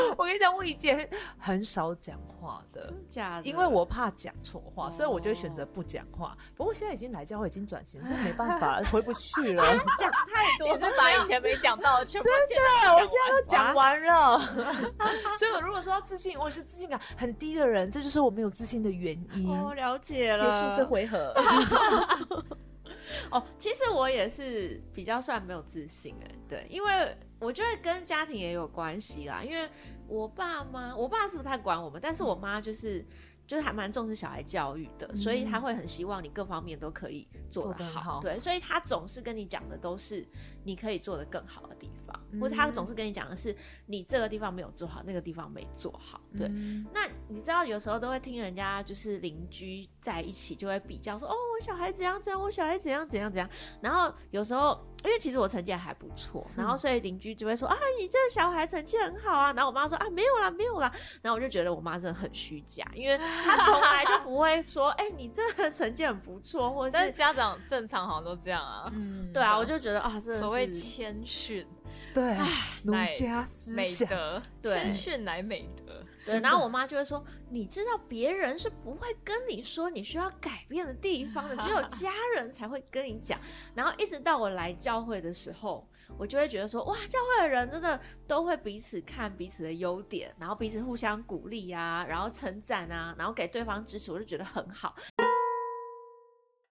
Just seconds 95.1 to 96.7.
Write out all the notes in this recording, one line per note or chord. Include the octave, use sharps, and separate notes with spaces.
A#4 B4